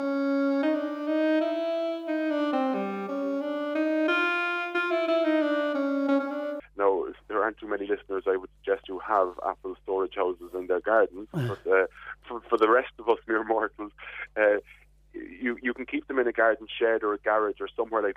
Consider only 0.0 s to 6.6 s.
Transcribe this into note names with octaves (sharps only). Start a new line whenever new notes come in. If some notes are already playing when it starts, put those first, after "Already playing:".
Already playing: C#4
D#4
D4
D#4
E4
D#4
D4
C4
G3
C#4
D4
D#4
F4
F4
E4
E4
D#4
D4
C#4
C#4
C#4
D4